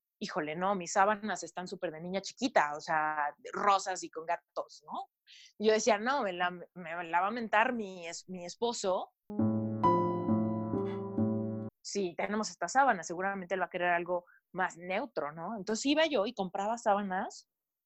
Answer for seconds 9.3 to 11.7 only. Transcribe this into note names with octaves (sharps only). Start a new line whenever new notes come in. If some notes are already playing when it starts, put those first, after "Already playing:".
Already playing: G#3
A2
F3 B5
A2
G3
A2